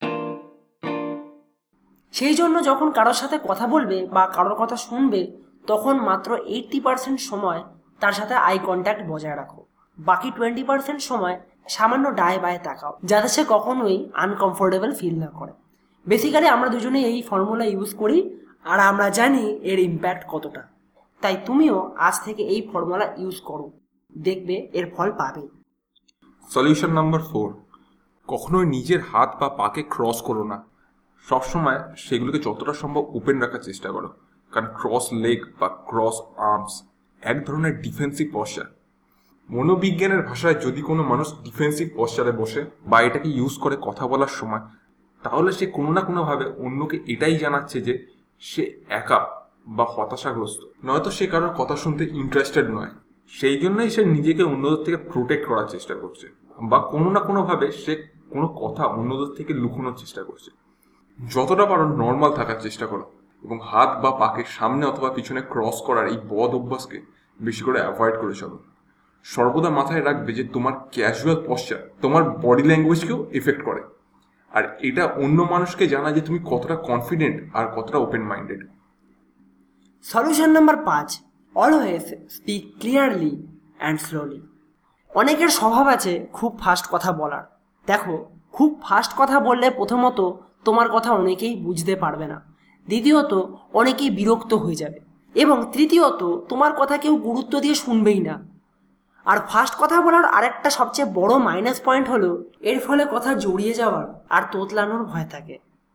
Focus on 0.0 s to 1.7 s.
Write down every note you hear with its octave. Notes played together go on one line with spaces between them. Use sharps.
E3 A#3 D4 F4
E3 A#3 D4 F4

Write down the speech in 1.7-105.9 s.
সেই জন্য যখন কারোর সাথে কথা বলবে বা কারোর কথা শুনবে, তখন মাত্র এইটটি পার্সেন্ট সময় তার সাথে আই কন্ট্যাক্ট বজায় রাখো। বাকি টোয়েন্টি পার্সেন্ট সময় সামান্য ডায়ে বায়ে তাকাও, যাতে সে কখনোই আনকমফোর্টেবল ফিল না করে। বেসিক্যালি আমরা দুজনে এই ফর্মুলা ইউজ করি, আর আমরা জানি এর ইম্প্যাক্ট কতটা। তাই তুমিও আজ থেকে এই ফর্মুলা ইউজ করো। দেখবে এর ফল পাবে। সলিউশন নাম্বার ফোর কখনোই নিজের হাত বা পাকে ক্রস করো না। সবসময় সেগুলোকে যতটা সম্ভব ওপেন রাখার চেষ্টা করো। কারণ ক্রস লেগ বা ক্রস আর্মস এক ধরনের ডিফেন্সিভ পশ্চার মনোবিজ্ঞানের ভাষায় যদি কোনো মানুষ ডিফেন্সিভ পশ্চারে বসে বা এটাকে ইউজ করে কথা বলার সময়, তাহলে সে কোনো না কোনোভাবে অন্যকে এটাই জানাচ্ছে যে সে একা বা হতাশাগ্রস্ত। নয়তো সে কারোর কথা শুনতে ইন্টারেস্টেড নয়। সেই জন্যই সে নিজেকে অন্যদের থেকে প্রোটেক্ট করার চেষ্টা করছে বা কোনো না কোনোভাবে সে কোনো কথা অন্যদের থেকে লুকোনোর চেষ্টা করছে। যতটা পারো নর্মাল থাকার চেষ্টা করো এবং হাত বা পাকে সামনে অথবা পিছনে ক্রস করার এই বদ অভ্যাসকে বেশি করে অ্যাভয়েড করে চলো। সর্বদা মাথায় রাখবে যে তোমার ক্যাজুয়াল পশ্চার তোমার বডি ল্যাঙ্গুয়েজকেও এফেক্ট করে। আর এটা অন্য মানুষকে জানা যে তুমি কতটা কনফিডেন্ট আর কতটা ওপেন মাইন্ডেড সলিউশন নাম্বার পাঁচ always speak clearly and slowly অনেকের স্বভাব আছে খুব ফাস্ট কথা বলার। দেখো, খুব ফাস্ট কথা বললে প্রথমত তোমার কথা অনেকেই বুঝতে পারবে না। দ্বিতীয়ত, অনেকেই বিরক্ত হয়ে যাবে। এবং তৃতীয়ত, তোমার কথা কেউ গুরুত্ব দিয়ে শুনবেই না। আর ফার্স্ট কথা বলার আরেকটা সবচেয়ে বড় মাইনাস পয়েন্ট হলো, এর ফলে কথা জড়িয়ে যাওয়ার আর তোতলানোর ভয় থাকে।